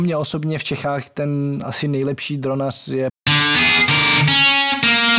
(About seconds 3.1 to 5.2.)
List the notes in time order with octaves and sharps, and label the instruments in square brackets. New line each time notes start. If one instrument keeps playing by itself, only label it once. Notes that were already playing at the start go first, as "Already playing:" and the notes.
[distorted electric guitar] D3
B3 G#4
D3 A#4
C#4
A#3